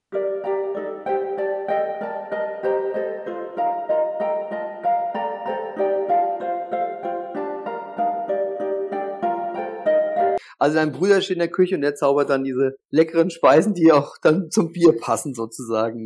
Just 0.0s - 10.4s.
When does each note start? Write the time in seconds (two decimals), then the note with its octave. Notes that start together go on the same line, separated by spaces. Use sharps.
0.12 G4 A#4 D5
0.44 G4 D5 G5 A#5
0.75 D#4 A4 D5
1.06 G4 C5 G5
1.37 G4 D5 A5
1.68 A4 D#5 G5
2.01 A#4 D5 A5
2.32 A#4 D#5 A5
2.63 G4 C5 D#5 A#5
2.94 A4 C5 D#5
3.26 F4 A4 C5
3.57 D#4 A#4 F5 A#5
3.89 F4 A#4 D#5 A#5
4.20 A4 D#5 G5 A#5
4.51 F4 A#4 D#5 A5
4.83 A#4 F5 A#5
5.14 A4 D5 G5 A#5
5.46 A4 C5 G5 A#5
5.76 D#4 G4 D5 G5
6.08 F4 A#4 F5 A5
6.40 F4 C5 F5
6.71 A4 C5 F5
7.03 F4 C5 G5
7.35 D4 G4 D5 A5
7.66 A#4 F5 A#5
7.97 D#4 A#4 F5 A5
8.28 D#4 G4 D5
8.60 D#4 G4 D5
8.92 D4 A4 D5 G5
9.22 F4 A#4 F5 A#5
9.54 A4 C5 G5 A#5
9.86 D#4 A#4 D#5
10.16 G4 A#4 D5 F5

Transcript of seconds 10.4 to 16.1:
also dein Bruder steht in der Küche und der zaubert dann diese leckeren Speisen, die auch dann zum Bier passen sozusagen.